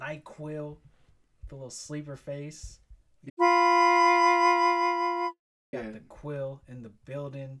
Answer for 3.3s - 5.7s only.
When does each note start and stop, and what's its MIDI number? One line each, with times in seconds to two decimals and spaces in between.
3.39 5.27 65
3.39 5.27 83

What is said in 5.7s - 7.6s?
got Yeah. the Quill in the building.